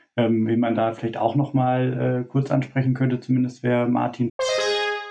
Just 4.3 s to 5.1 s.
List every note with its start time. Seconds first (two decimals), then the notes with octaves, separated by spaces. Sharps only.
4.39 C5
4.49 D#5
4.58 G#4